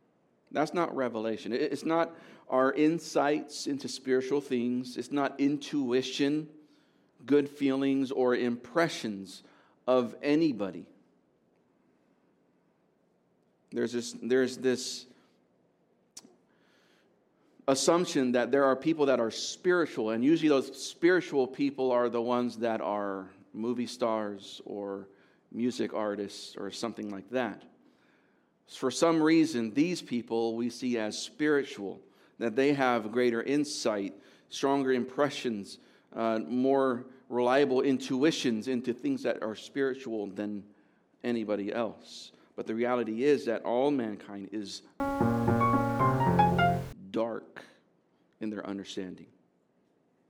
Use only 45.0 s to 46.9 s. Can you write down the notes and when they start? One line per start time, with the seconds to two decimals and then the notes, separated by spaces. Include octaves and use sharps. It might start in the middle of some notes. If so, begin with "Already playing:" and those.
Already playing: C#4
45.20 A#2
45.48 A#2
45.60 C#6
45.73 C#4
46.00 C3 C6
46.20 A#5
46.26 F2
46.39 G#5
46.52 C3
46.59 F5